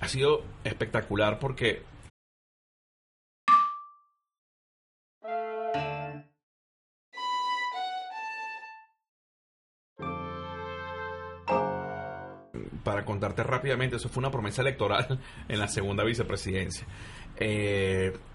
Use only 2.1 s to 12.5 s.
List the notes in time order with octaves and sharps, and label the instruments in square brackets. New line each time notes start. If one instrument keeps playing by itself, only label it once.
[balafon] D6
[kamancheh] A3 [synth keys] E5 F5
[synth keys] D#2 E7 [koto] D3 [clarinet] F5
[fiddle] B5
F#5
A5
[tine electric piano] G1 F2 D6 [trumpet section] A4 C5
[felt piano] F#1 C5 E7 [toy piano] G#4 G#5 A#5 [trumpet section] A#4 F#5